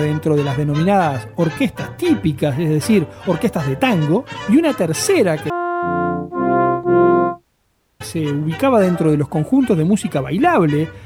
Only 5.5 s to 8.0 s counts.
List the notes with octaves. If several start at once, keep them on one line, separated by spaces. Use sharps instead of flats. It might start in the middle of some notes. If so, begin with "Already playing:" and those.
Already playing: F4
F2 D3 F3
C2 C3 G3 C4 F4
C2 C3 F3 F4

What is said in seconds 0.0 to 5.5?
dentro de las denominadas orquestas típicas, es decir, orquestas de tango, y una tercera que